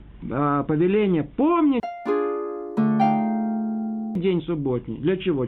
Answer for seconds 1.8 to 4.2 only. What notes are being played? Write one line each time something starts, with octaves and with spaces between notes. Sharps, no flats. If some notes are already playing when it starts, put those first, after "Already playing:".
F5
D4 F4 G#4
D3 A3
D#4 F5 G5